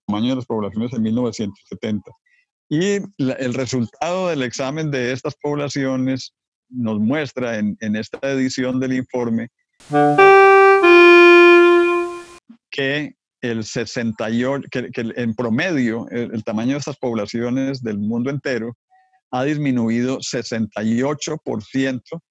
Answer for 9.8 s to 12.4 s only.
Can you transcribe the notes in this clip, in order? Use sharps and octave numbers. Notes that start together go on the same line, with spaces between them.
D3
G4
F4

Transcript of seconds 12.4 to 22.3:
que el 68, que, en promedio el, tamaño de estas poblaciones del mundo entero ha disminuido 68%